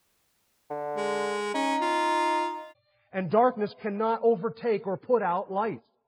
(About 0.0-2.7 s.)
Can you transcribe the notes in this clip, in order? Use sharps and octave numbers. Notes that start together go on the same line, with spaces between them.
D3
G#3
C#4 D#4
F4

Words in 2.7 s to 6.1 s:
And darkness cannot overtake or put out light.